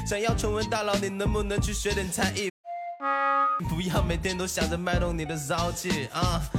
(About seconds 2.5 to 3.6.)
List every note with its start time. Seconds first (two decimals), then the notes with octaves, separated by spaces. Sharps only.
2.65 F5
3.02 C#4 D#6